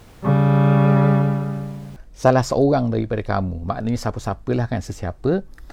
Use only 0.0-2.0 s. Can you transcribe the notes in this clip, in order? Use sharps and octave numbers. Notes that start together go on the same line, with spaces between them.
C#3 G3